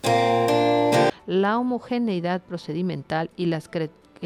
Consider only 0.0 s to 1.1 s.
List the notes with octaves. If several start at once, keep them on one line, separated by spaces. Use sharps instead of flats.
A#2 A#3 C4
D4
D3 F3 A#3 G4